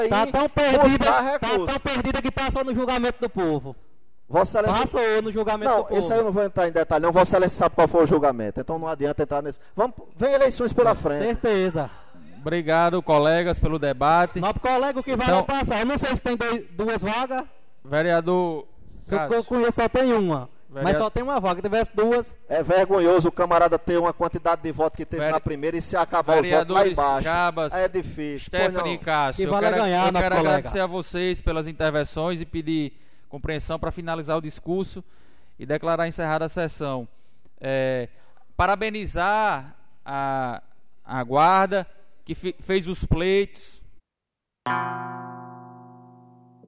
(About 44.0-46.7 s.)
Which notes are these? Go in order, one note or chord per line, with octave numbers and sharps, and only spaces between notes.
B2 F3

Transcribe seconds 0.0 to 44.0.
aí tá tão perdida, buscar recursos. Está tão perdida que passou no julgamento do povo. Vossa Excelência... Passou no julgamento não, do povo. isso aí eu não vou entrar em detalhe, não. Vossa Excelência sabe qual foi o julgamento, então não adianta entrar nesse. Vamos, vem eleições pela frente. Certeza. Obrigado, colegas, pelo debate. Nobre colega, o que vai então, passar? Eu não sei se tem dois, duas vagas. Vereador. Se eu conheço, só tem uma. Vereador... Mas só tem uma vaga, se tivesse duas. É vergonhoso o camarada ter uma quantidade de votos que teve Vere... na primeira e se acabar os votos lá embaixo. Jabas, é difícil. Stephanie Cássio. eu quero, ganhar, eu quero agradecer a vocês pelas intervenções e pedir compreensão para finalizar o discurso e declarar encerrada a sessão. É, parabenizar a, a guarda que fez os pleitos,